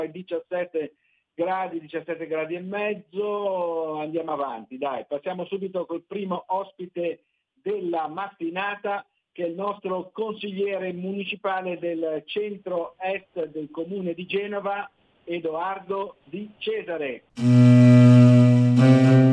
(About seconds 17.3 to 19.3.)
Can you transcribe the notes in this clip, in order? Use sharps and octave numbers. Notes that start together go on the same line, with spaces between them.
B2
C3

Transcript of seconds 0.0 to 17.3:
ai 17 gradi, 17 gradi e mezzo, andiamo avanti, dai, passiamo subito col primo ospite della mattinata che è il nostro consigliere municipale del centro-est del comune di Genova, Edoardo Di Cesare.